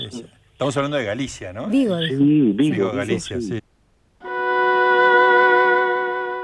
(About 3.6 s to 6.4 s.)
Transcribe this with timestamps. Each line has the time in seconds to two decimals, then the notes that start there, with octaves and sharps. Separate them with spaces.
4.28 F#4 B4